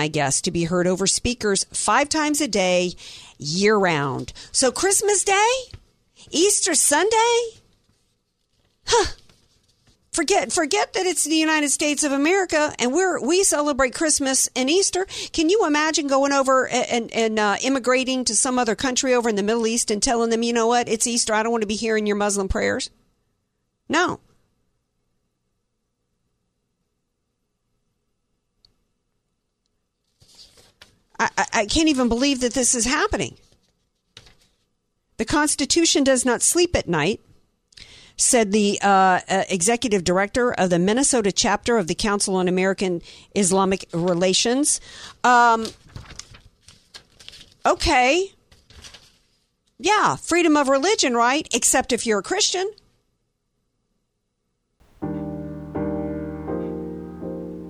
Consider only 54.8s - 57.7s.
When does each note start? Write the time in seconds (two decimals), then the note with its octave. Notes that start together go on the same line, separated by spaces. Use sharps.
55.02 D#2 D#3 G3 D4
55.75 D#2 D#3 G3 D4
56.47 F3 A#3 D#4 G4 C5
57.21 F3 A#3 D#4 G4 C5